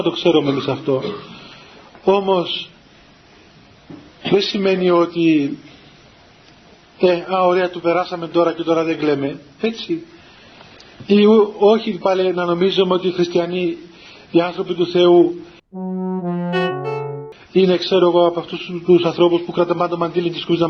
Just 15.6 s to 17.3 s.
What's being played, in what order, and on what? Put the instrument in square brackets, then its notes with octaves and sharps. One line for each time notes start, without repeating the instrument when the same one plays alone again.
[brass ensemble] F#3
F3
[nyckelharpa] F#4
[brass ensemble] C#3
[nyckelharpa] A4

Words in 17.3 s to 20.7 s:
είναι, ξέρω εγώ, από αυτούς τους ανθρώπους που κρατάνε το μαντήλι και σκούζαν